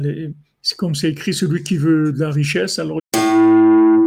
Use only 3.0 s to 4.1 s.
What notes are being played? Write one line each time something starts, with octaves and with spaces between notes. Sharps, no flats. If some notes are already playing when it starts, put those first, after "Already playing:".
A2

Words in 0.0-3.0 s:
C'est comme c'est écrit celui qui veut de la richesse, alors